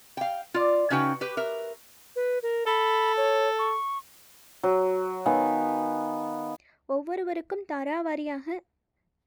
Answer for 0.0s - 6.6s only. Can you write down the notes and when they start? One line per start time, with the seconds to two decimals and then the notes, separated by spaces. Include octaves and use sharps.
0.17 F5 G5
0.54 F4 D5
0.90 C#3 C#4 D#4 F#4 B4 G5
1.21 G4 B4
1.37 A#4 E5
2.16 B4
2.43 A#4
2.67 A4 B5
3.17 C#5
3.59 C#6
4.63 F#3
5.26 D#3 B3 F5 G#5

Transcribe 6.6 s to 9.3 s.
ஒவ்வொருவருக்கும் தாராவாரியாக